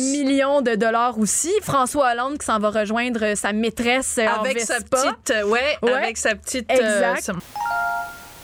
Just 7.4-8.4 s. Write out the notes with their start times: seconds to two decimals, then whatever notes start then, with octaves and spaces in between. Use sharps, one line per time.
7.56 G#5
7.61 A#5
7.66 F6
7.71 F5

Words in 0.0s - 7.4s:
millions de dollars aussi. François Hollande qui s'en va rejoindre euh, sa maîtresse euh, en avec sa petite, euh, ouais, Ouais. avec sa petite, euh, Exact.